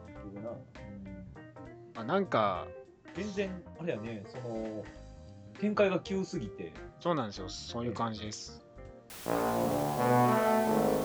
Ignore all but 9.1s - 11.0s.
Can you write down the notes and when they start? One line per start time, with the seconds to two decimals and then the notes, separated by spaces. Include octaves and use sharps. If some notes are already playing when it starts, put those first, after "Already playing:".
9.26 A#1
9.61 D2
9.97 B2
10.28 A3
10.66 G#1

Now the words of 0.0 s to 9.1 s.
あ、なんか、全然、あれやね、その、展開が急すぎて、そうなんですよ。そういう感じです。